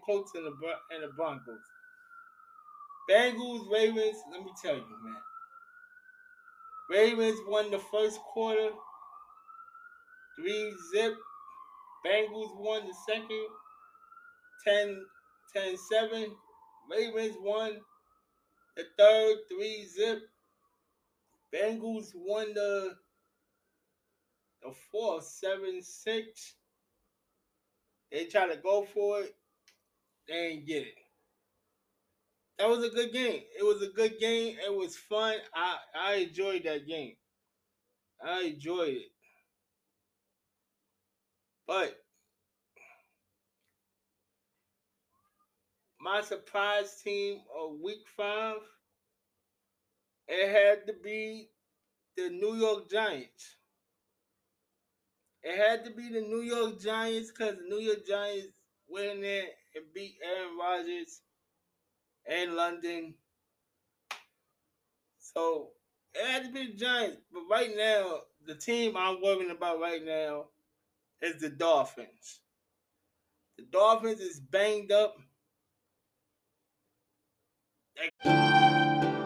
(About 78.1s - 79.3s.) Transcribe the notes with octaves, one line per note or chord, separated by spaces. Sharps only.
D3 F3 A3 E4 G5
E3 G3 D4 G4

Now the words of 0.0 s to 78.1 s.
Colts and the and the Broncos. Bengals, Ravens. Let me tell you, man. Ravens won the first quarter, three zip. Bengals won the second, 10, 10 7. Ravens won the third, 3 zip. Bengals won the the fourth, 7 6. They tried to go for it, they ain't get it. That was a good game. It was a good game. It was fun. I, I enjoyed that game. I enjoyed it. But my surprise team of week five, it had to be the New York Giants. It had to be the New York Giants because the New York Giants went in there and beat Aaron Rodgers and London. So it had to be the Giants. But right now, the team I'm worrying about right now is the Dolphins. The Dolphins is banged up. They